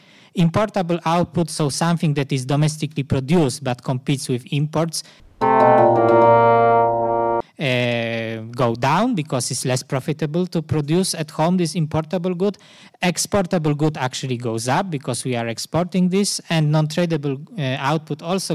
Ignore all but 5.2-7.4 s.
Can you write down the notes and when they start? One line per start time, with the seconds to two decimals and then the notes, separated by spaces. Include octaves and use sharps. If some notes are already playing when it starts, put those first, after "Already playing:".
5.41 C3 A3
5.60 B2
5.78 A#2
5.95 A2 A#3
6.09 A#2
6.22 A#2
7.02 A#3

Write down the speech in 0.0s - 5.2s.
importable output, so something that is domestically produced but competes with imports,